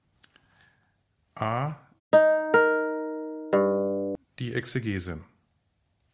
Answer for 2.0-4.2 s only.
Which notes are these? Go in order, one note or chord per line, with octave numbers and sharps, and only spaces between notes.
D#4
A#4
G2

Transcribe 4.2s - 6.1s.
Die Exegese.